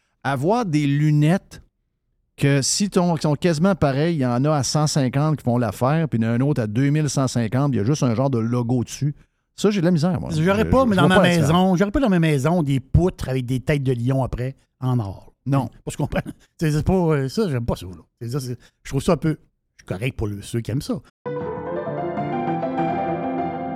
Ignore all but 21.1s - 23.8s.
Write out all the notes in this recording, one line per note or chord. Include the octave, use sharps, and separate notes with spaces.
D3 B4
B4
E2
A4
E2 B4
C5
F3 D5
D3 E5
F5
F3
D3 F5
B3 G5
E3 G5
C4 E5
E3 G5
F5
F2
D5
E3 E5
C4 G5
F2 F5
C4 G5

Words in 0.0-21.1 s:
avoir des lunettes que si ton, qui sont quasiment pareilles, il y en a à 150 qui font l'affaire, puis il y en a un autre à 2150, il y a juste un genre de logo dessus. Ça, j'ai de la misère, moi. J'aurais pas, mais dans ma pas maison, j'aurais pas dans ma maison des poutres avec des têtes de lion après en or. Non. Parce qu'on c'est c'est pas euh, ça, j'aime pas ça. là. Ça, je trouve ça un peu. Je suis correct pour le- ceux qui aiment ça.